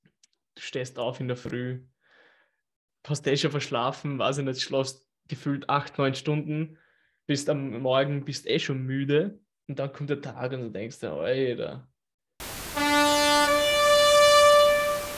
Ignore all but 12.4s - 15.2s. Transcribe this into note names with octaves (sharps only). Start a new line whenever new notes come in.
D4
D5